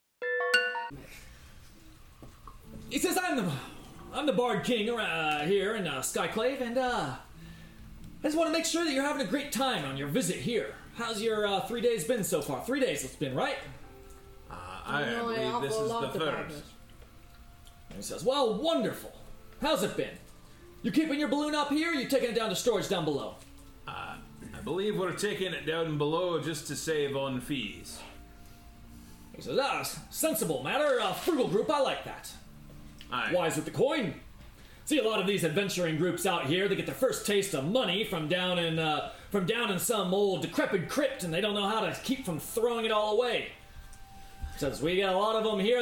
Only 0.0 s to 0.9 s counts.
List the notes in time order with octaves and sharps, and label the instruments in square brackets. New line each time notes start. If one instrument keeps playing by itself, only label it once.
[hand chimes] B4 A6
F5 C#6 A6
[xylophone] F#6 F7
[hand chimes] A#5